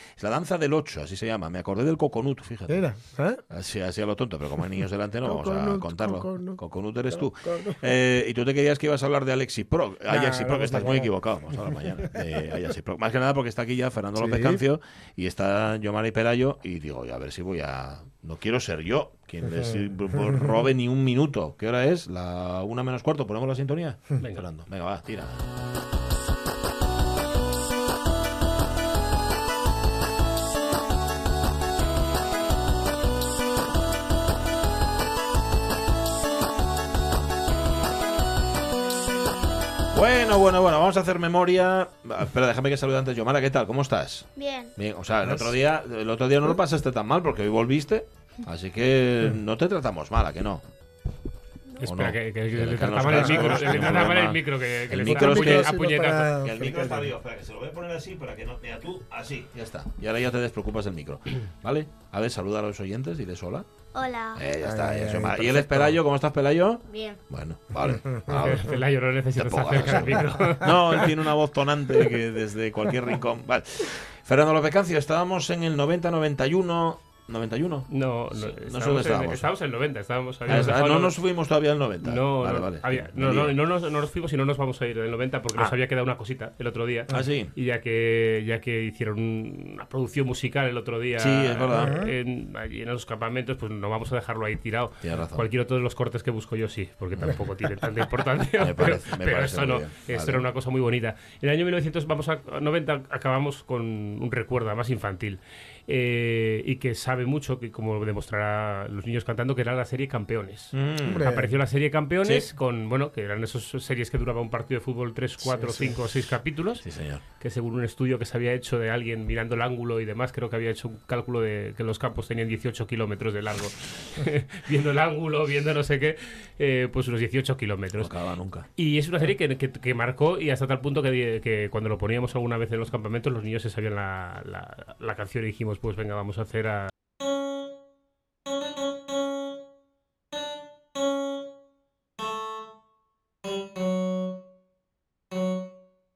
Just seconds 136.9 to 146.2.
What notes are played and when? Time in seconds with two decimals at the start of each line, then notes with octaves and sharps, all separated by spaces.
137.20 C#4
138.46 C#4
138.61 D4
138.77 C#4
139.08 C#4
140.33 D4
140.96 C#4
142.19 A3
143.44 G3
143.76 F#3
145.32 F#3